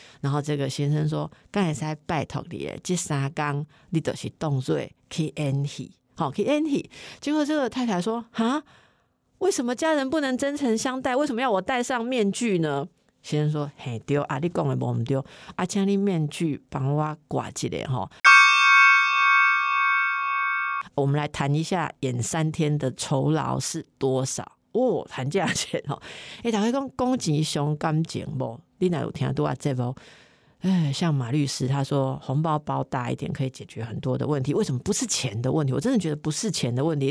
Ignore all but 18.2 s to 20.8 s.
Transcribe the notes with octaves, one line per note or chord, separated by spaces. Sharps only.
C#6 D6 F6 G6 C#7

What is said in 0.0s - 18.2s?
然后这个先生说，刚才在拜托你，这三缸你都是动作去演戏，好去演戏。结果这个太太说，啊，为什么家人不能真诚相待？为什么要我戴上面具呢？先生说：“嘿，丢啊！你讲的不唔丢啊？请你面具帮我挂起来吼。